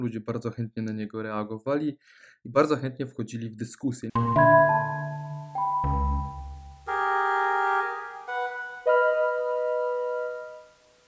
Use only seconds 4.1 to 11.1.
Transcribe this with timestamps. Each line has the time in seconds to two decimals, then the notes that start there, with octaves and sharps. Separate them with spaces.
4.15 A#2 C6
4.36 D3 E5 B5 G#6
4.69 A5
5.55 G5 B5
5.84 C#2
6.87 G4 G#4 A#4
8.28 B4 F#5
8.86 B4 D#5 B5 F6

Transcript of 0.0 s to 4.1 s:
Ludzie bardzo chętnie na niego reagowali i bardzo chętnie wchodzili w dyskusje.